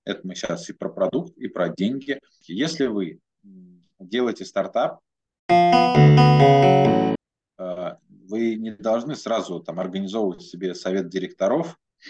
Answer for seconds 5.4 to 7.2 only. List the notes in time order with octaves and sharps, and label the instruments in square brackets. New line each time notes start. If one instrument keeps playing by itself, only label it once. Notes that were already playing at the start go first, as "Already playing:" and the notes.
[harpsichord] F3
B3
D2
B3
C#3
F#3
A1